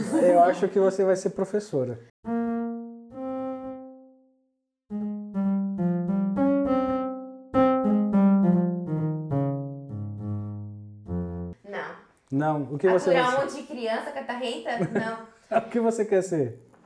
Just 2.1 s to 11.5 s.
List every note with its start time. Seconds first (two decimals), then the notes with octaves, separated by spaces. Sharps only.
2.26 A#3
3.14 C4
4.91 G#3
5.35 G3
5.78 F3
6.08 G3
6.37 C#4
6.67 C4
7.54 C4
7.84 G#3
8.13 G3
8.43 F3
8.87 D#3
9.31 C#3
9.90 G#2
10.19 G#2
11.07 F2